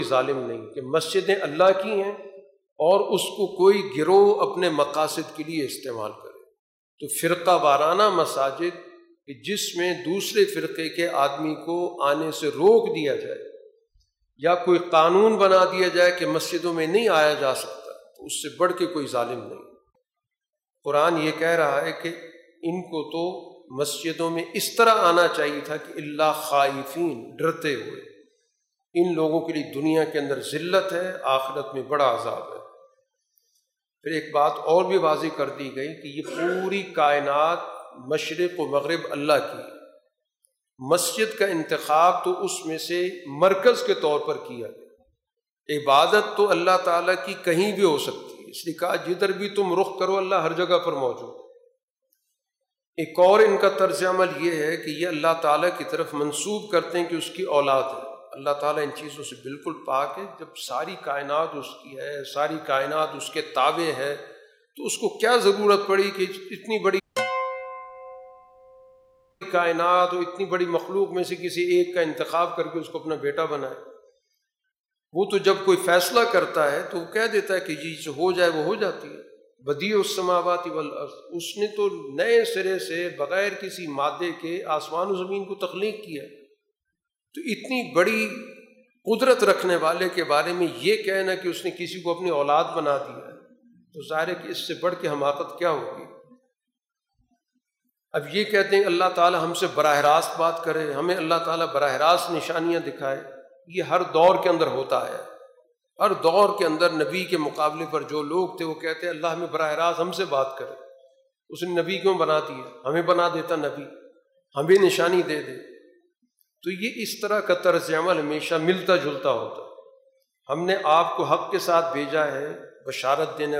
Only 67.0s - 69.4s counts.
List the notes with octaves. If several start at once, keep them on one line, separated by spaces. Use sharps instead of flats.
C5 F#5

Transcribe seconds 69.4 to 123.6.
کائنات اور اتنی بڑی مخلوق میں سے کسی ایک کا انتخاب کر کے اس کو اپنا بیٹا بنائے؟ وہ تو جب کوئی فیصلہ کرتا ہے تو وہ کہہ دیتا ہے کہ جی جو ہو جائے وہ ہو جاتی ہے۔ بدی السماواتی والارض۔ اس نے تو نئے سرے سے بغیر کسی مادے کے آسمان و زمین کو تخلیق کیا۔ تو اتنی بڑی قدرت رکھنے والے کے بارے میں یہ کہنا کہ اس نے کسی کو اپنی اولاد بنا دیا ہے۔ تو ظاہر ہے کہ اس سے بڑھ کے حماقت کیا ہوگی۔ اب یہ کہتے ہیں اللہ تعالیٰ ہم سے براہ راست بات کرے، ہمیں اللہ تعالیٰ براہ راست نشانیاں دکھائے۔ یہ ہر دور کے اندر ہوتا ہے۔ ہر دور کے اندر نبی کے مقابلے پر جو لوگ تھے وہ کہتے ہیں، اللہ ہمیں براہ راست ہم سے بات کرے۔ اس نے نبی کیوں بنا دیا؟ ہمیں بنا دیتا نبی، ہمیں نشانی دے دے۔ تو یہ اس طرح کا طرز عمل ہمیشہ ملتا جلتا ہوتا۔ ہم نے آپ کو حق کے ساتھ بھیجا ہے، بشارت دینے